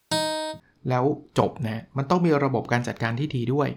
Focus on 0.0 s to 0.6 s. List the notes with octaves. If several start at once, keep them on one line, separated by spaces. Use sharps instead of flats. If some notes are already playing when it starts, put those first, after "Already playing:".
D#4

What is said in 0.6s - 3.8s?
แล้วจบนะมันต้องมีระบบการจัดการที่ดีด้วย